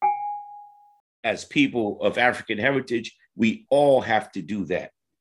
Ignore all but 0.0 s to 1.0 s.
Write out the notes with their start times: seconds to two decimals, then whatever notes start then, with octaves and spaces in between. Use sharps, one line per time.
0.02 G5 G#5